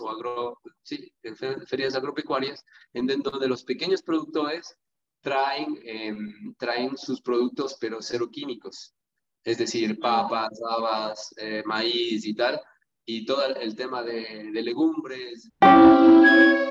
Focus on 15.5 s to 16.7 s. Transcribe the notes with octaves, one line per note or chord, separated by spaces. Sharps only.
C4 C#4 E4 G4
C#5 G#6